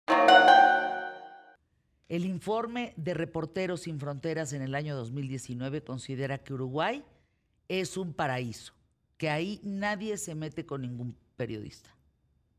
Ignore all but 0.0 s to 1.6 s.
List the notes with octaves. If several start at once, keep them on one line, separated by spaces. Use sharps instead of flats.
D#3 F#3 A#3
F#5
G5